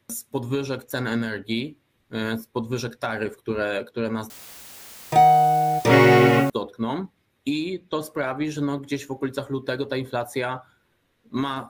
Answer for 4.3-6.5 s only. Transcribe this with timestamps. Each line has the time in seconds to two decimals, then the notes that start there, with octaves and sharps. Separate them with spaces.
5.12 D#3 F#5
5.85 A#2 C#3 C#4 F#4 A#4